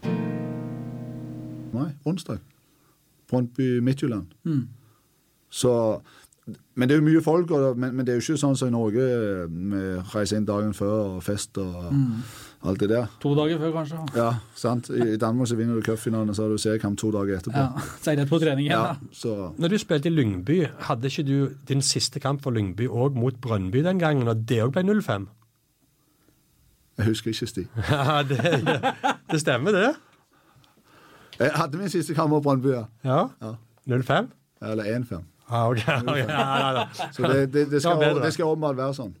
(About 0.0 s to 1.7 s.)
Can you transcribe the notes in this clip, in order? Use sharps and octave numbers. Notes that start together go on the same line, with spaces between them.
B2 D#3 F3 A3 A#3 D#4